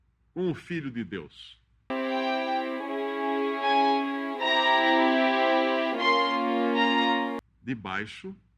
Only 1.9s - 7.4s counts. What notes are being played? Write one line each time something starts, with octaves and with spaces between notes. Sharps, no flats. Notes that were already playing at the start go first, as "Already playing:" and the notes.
Already playing: C4 E4 G4
G5
C#4 E4 G#4
G#5
C4 E4 G4 A#5
A#3 C#4 F4 C6
A#5